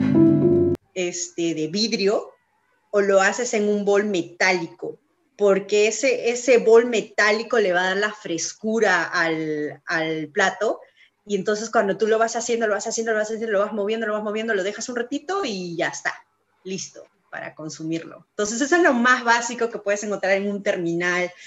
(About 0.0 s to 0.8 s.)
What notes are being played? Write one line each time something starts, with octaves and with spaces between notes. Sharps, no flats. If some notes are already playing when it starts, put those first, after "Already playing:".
Already playing: G#1
D3
E4
D3
F4
F#2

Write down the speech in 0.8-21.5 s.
este, de vidrio, o lo haces en un bol metálico, porque ese, ese bol metálico le va a dar la frescura al, al plato, y entonces cuando tú lo vas haciendo, lo vas haciendo, lo vas haciendo, lo vas moviendo, lo vas moviendo, lo dejas un ratito y ya está, listo para consumirlo. Entonces, eso es lo más básico que puedes encontrar en un terminal.